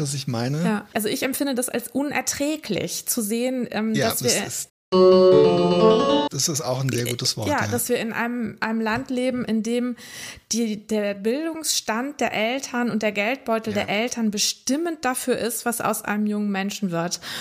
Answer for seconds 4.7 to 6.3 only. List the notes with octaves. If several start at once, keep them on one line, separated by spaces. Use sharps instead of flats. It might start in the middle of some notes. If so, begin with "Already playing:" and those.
F#3
F#3
D3
F3
F3
F3
A3
B3
C#4
D4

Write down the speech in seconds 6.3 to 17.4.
das ist auch ein sehr gutes Wort. Ja, ja, dass wir in einem, einem Land leben, in dem die, der Bildungsstand der Eltern und der Geldbeutel ja. der Eltern bestimmend dafür ist, was aus einem jungen Menschen wird.